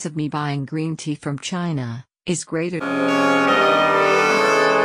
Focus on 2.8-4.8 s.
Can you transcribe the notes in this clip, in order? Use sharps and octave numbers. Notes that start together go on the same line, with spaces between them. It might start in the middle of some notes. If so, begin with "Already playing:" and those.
Already playing: C3 F3 G#3 C#4
C#5
G2 D#3 G3 B3 D#5
A4
C#3 E3 G#3